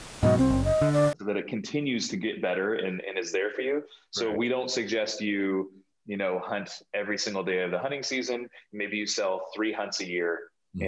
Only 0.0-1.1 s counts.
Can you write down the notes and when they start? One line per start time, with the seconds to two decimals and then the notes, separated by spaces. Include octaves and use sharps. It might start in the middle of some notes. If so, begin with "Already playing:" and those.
0.23 G#2 B2 F#3 D#5
0.38 C2 C4
0.50 F#1
0.65 D#5
0.81 D3
0.94 D5